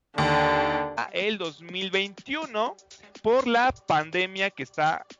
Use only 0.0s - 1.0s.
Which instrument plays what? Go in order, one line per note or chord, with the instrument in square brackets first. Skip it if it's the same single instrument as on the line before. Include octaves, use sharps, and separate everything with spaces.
[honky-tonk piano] D#2 [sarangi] D3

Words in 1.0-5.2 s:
el 2021 por la pandemia que está